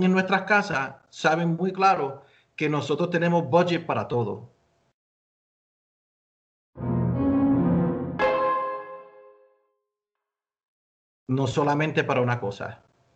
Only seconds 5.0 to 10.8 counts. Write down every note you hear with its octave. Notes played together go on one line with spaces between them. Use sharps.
B1 E2 B2 F3 G#3 A#3
F1 B1 G2 C3 C4 C#4
F#1 D#3 F3 B3 C4
G#4 C5 C6